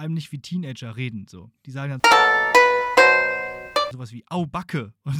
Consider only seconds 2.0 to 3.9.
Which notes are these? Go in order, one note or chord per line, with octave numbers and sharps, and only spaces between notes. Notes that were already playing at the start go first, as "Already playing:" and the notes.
A#4
B2 F#3 A#3 A4
B4
B2 F#3 C5
D5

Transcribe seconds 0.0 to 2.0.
allem nicht wie Teenager reden. So. Die sagen dann